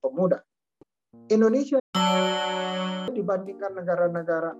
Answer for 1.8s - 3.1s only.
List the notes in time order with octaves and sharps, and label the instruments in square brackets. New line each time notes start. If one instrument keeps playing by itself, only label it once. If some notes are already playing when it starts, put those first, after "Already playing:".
[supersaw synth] F#3 [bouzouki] D4 [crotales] E6 G7